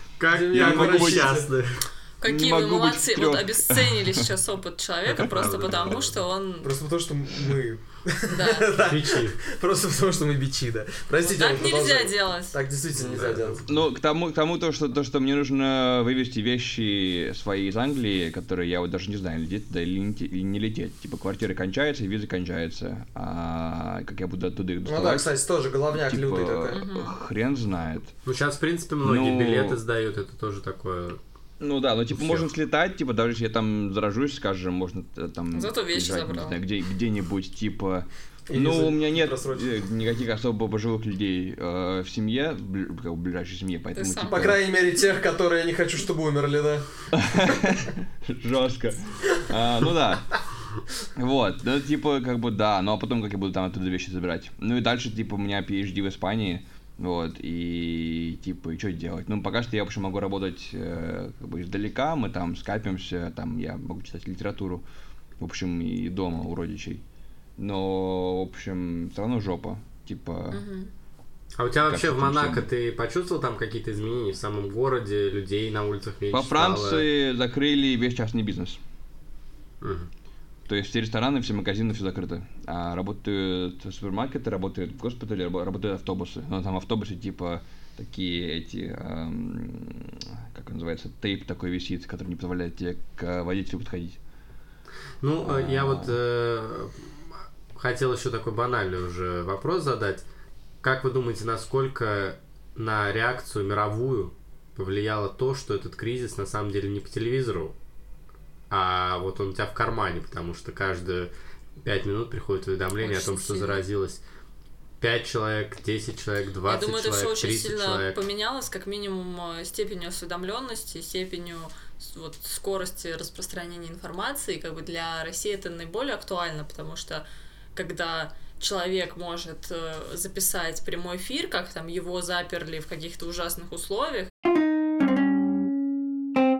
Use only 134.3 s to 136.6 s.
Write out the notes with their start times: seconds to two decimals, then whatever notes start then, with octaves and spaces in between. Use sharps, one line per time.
134.45 F4
134.55 D#4
135.00 G2 G3 C#4
135.08 C4
135.16 C#4
136.36 C4